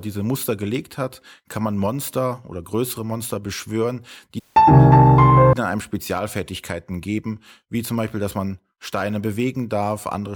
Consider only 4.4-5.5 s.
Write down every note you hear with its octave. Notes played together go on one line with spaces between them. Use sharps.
A5
C2 C3 D#3 G#5
A5
C6
C5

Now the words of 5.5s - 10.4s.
dann einem Spezialfertigkeiten geben, wie zum Beispiel, dass man Steine bewegen darf, andere